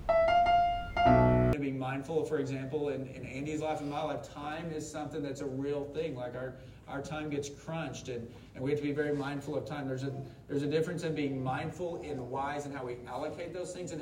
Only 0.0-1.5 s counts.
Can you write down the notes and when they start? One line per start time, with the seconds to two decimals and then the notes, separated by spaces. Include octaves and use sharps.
0.09 E5
0.28 F5
0.46 F5
0.97 F5
1.05 B1 B2 E5